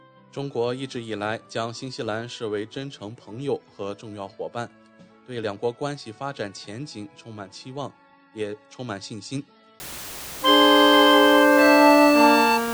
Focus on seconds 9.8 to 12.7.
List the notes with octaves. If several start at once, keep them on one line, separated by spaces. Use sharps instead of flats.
D4 G#4 C5 C6
E5 A5
A#3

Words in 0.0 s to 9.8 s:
中国一直以来将新西兰视为真诚朋友和重要伙伴，对两国关系发展前景充满期望，也充满信心。